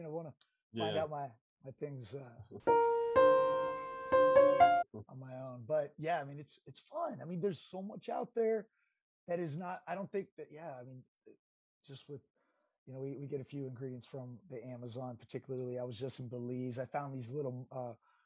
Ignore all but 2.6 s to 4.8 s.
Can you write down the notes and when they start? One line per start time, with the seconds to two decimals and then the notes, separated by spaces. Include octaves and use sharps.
2.67 A#4
3.16 C5
4.12 C5
4.36 C#5
4.60 F5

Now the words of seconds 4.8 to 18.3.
on my own. But yeah, I mean, it's it's fun. I mean, there's so much out there that is not i don't think that yeah i mean eh, just with you know we, we get a few ingredients from the amazon particularly i was just in belize i found these little uh,